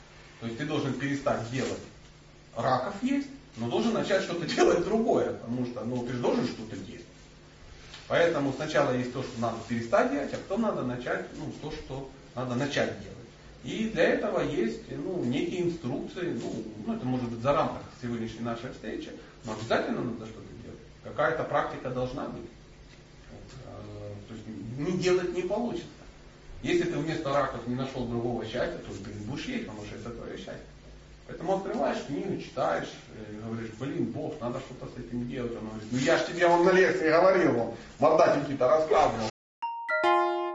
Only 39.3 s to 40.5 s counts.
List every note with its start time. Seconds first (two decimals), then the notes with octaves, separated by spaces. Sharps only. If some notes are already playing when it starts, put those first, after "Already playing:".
39.62 A#5
39.89 D#5 F6 B6
40.04 F4 G#5 C6 C7